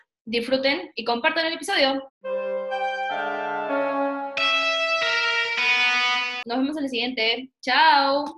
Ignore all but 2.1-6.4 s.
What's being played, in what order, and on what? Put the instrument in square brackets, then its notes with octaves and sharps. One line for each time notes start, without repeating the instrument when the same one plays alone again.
[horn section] G3 C5
G5
D3 G#3 E5 F5 A5
C#4
[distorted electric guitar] E5
A#4 A#5
B3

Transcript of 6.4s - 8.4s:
Nos vemos en el siguiente. Chao.